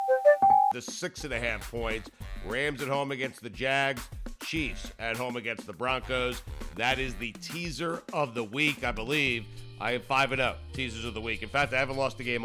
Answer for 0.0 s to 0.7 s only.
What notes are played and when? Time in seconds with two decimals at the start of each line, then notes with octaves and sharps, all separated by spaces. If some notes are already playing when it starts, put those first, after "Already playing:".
Already playing: G5
0.08 C5
0.25 D5
0.42 G5
0.50 G#5